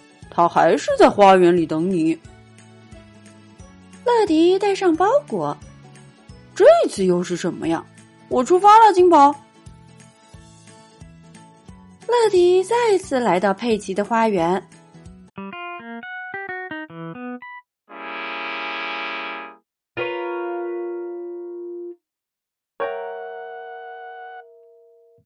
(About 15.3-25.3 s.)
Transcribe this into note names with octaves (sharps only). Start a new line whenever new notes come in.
G3
F4
A#3
F#5
G4
F#4
D#4
E3
B3
B5
G3 A#3 C#4 E4 G#4
F4 A#4 B4 C#5
A#4 C#5 E5 F#5 G5 A#5